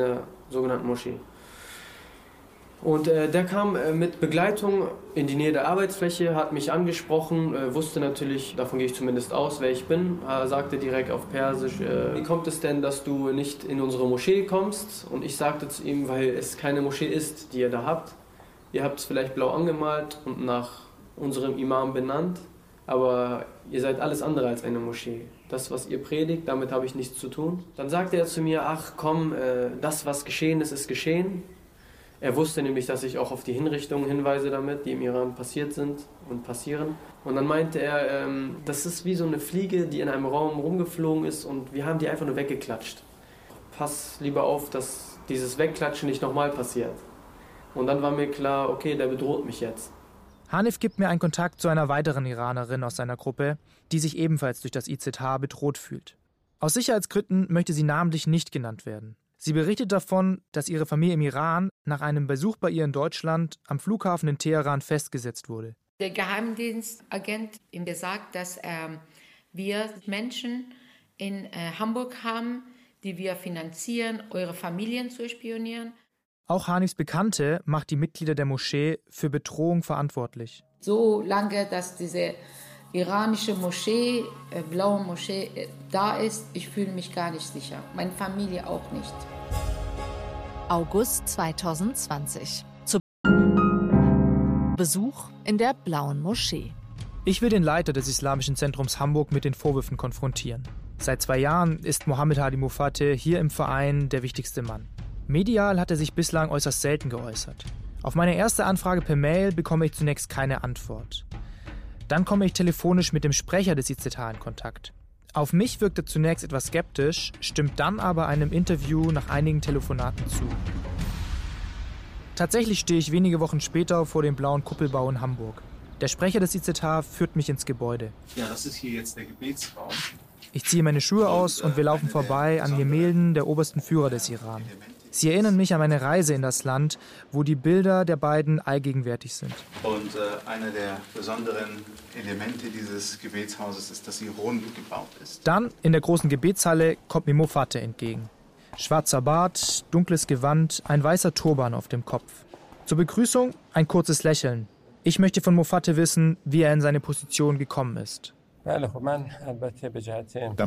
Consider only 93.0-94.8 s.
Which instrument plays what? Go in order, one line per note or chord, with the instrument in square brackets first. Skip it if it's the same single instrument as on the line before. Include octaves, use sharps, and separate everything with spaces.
[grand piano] G1 G2 F3 G#3 F6
D#6
D2 C3 G3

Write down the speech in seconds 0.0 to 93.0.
der sogenannten Moschee. Und äh, der kam äh, mit Begleitung in die Nähe der Arbeitsfläche, hat mich angesprochen, äh, wusste natürlich, davon gehe ich zumindest aus, wer ich bin, äh, sagte direkt auf Persisch, äh, wie kommt es denn, dass du nicht in unsere Moschee kommst? Und ich sagte zu ihm, weil es keine Moschee ist, die ihr da habt. Ihr habt es vielleicht blau angemalt und nach unserem Imam benannt aber ihr seid alles andere als eine Moschee. Das, was ihr predigt, damit habe ich nichts zu tun. Dann sagte er zu mir, ach komm, äh, das, was geschehen ist, ist geschehen. Er wusste nämlich, dass ich auch auf die Hinrichtungen hinweise damit, die im Iran passiert sind und passieren. Und dann meinte er, ähm, das ist wie so eine Fliege, die in einem Raum rumgeflogen ist und wir haben die einfach nur weggeklatscht. Pass lieber auf, dass dieses Wegklatschen nicht nochmal passiert. Und dann war mir klar, okay, der bedroht mich jetzt. Hanif gibt mir einen Kontakt zu einer weiteren Iranerin aus seiner Gruppe, die sich ebenfalls durch das IZH bedroht fühlt. Aus Sicherheitsgründen möchte sie namentlich nicht genannt werden. Sie berichtet davon, dass ihre Familie im Iran nach einem Besuch bei ihr in Deutschland am Flughafen in Teheran festgesetzt wurde. Der Geheimdienstagent ihm gesagt, dass äh, wir Menschen in äh, Hamburg haben, die wir finanzieren, eure Familien zu spionieren. Auch Hanifs Bekannte macht die Mitglieder der Moschee für Bedrohung verantwortlich. So lange, dass diese iranische Moschee, äh, blaue Moschee, äh, da ist, ich fühle mich gar nicht sicher. Meine Familie auch nicht. August 2020. Zu